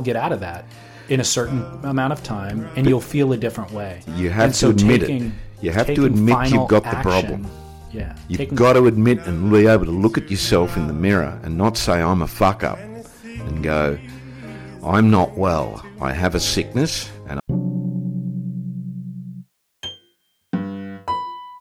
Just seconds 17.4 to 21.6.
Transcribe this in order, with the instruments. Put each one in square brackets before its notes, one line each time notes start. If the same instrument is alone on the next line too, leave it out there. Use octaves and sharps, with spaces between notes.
[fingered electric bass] C3 F3 F#3 D4
[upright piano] G7
G2
B5